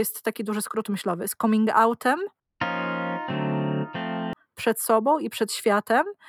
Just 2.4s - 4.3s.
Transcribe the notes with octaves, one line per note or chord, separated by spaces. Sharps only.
F3 A#3 C#4 D#4 F4
D3 F#3 A3 C4
F3 A3 C4